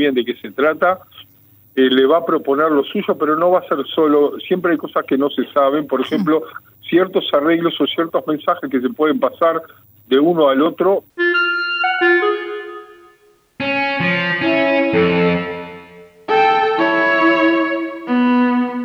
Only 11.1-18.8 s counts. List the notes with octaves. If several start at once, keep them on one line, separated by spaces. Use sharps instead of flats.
F4
F6
F#5
F4
G#4
C#4
F3
C#4 E4
F2 A4
A4 G5
E4 C#5
B3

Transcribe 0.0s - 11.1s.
bien de qué se trata, eh, le va a proponer lo suyo, pero no va a ser solo, siempre hay cosas que no se saben, por ejemplo, ciertos arreglos o ciertos mensajes que se pueden pasar de uno al otro